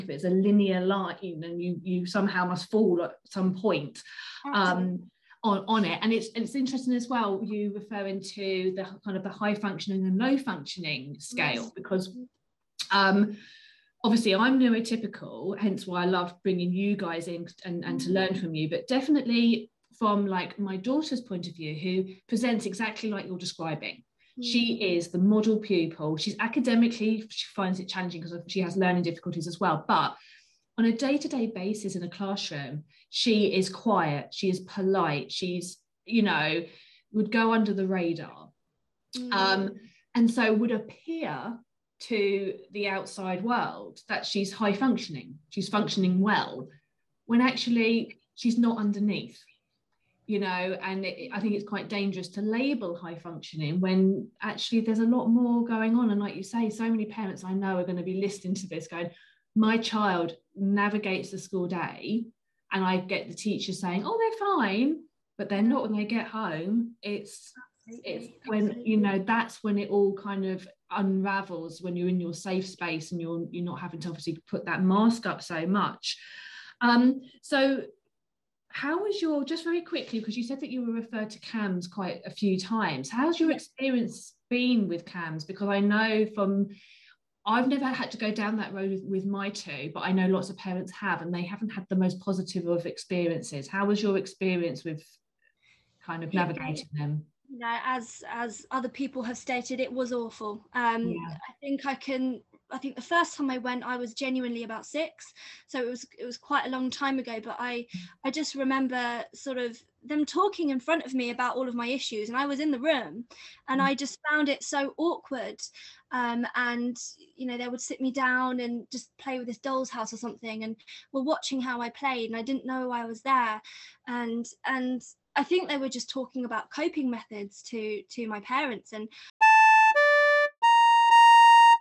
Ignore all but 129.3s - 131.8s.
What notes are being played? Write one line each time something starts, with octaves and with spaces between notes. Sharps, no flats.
A5
D5
A#5
A#5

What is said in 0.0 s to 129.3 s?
of it as a linear line and you you somehow must fall at some point um, on, on it. And it's it's interesting as well, you referring to the kind of the high functioning and low functioning scale, yes. because um, obviously I'm neurotypical, hence why I love bringing you guys in and, and to learn from you, but definitely from like my daughter's point of view, who presents exactly like you're describing. She mm. is the model pupil. She's academically, she finds it challenging because she has learning difficulties as well. But on a day-to-day basis in a classroom she is quiet she is polite she's you know would go under the radar mm. um, and so would appear to the outside world that she's high functioning she's functioning well when actually she's not underneath you know and it, i think it's quite dangerous to label high functioning when actually there's a lot more going on and like you say so many parents i know are going to be listening to this going my child navigates the school day and I get the teacher saying, oh, they're fine, but they're not when they get home. It's it's when you know that's when it all kind of unravels when you're in your safe space and you're you're not having to obviously put that mask up so much. Um, so how was your just very quickly because you said that you were referred to CAMHS quite a few times. How's your experience been with CAMHS? Because I know from I've never had to go down that road with, with, my two, but I know lots of parents have, and they haven't had the most positive of experiences. How was your experience with kind of navigating them? You know, as as other people have stated, it was awful. Um, yeah. I think I can. I think the first time I went, I was genuinely about six, so it was it was quite a long time ago. But I I just remember sort of them talking in front of me about all of my issues and i was in the room and mm. i just found it so awkward um, and you know they would sit me down and just play with this doll's house or something and were watching how i played and i didn't know i was there and and I think they were just talking about coping methods to to my parents and